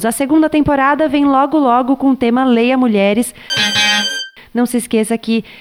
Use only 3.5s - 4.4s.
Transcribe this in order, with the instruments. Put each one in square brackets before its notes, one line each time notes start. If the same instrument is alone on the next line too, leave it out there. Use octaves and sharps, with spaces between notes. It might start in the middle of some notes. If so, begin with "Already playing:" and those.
Already playing: [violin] G6
[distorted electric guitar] G#3
G#3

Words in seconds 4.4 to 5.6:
Não se esqueça que